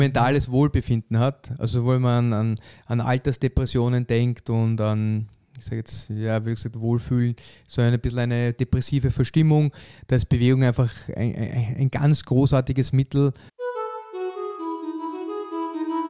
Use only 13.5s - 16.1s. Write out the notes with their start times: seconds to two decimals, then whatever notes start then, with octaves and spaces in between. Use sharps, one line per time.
13.58 B4
13.74 A4
14.12 F#4
14.34 G#4
14.57 E4
14.81 D#4
14.96 E4
15.11 F#4
15.26 G#4
15.49 E4
15.72 D#4
15.87 E4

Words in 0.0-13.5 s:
mentales Wohlbefinden hat. Also wo man an, an Altersdepressionen denkt und an, ich sage jetzt, ja, wie gesagt, Wohlfühlen, so ein bisschen eine depressive Verstimmung. Da ist Bewegung einfach ein, ein, ganz großartiges Mittel,